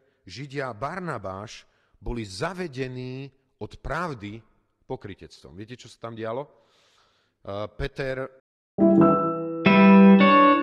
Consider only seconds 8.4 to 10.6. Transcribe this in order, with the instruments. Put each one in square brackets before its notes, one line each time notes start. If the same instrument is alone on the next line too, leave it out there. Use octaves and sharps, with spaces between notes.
[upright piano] G3 E4
E3 E6
[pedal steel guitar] G3 B4 E5
D4 C#5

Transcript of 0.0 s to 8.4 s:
Židia Barnabáš boli zavedení od pravdy pokritectvom. Viete, čo sa tam dialo? Peter,